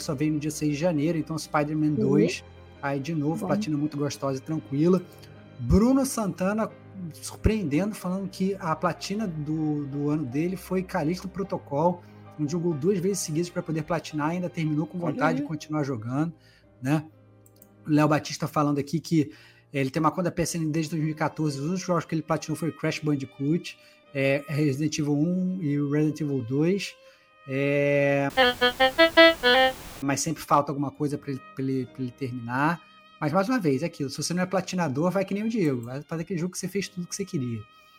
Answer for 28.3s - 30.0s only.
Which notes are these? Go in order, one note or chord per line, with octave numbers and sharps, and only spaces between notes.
C4
B3
B3
C4
E4
E4
B3
C4